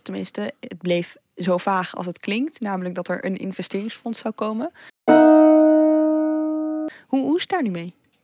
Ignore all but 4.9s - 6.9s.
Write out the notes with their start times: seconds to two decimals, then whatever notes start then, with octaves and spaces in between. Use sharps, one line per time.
5.08 D#4 D#5 E5 F#5